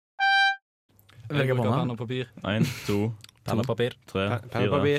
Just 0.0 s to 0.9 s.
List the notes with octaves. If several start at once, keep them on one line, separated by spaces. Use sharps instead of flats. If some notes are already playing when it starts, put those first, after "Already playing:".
G5